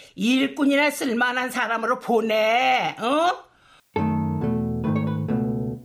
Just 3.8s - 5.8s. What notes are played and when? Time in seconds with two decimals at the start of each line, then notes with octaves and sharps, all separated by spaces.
3.96 F#2 D#3 A3 A4
4.41 E2 B2 A3
4.84 G#2 D#3 A3 B4
4.96 C#5
5.07 B4
5.28 C#2 B2 A3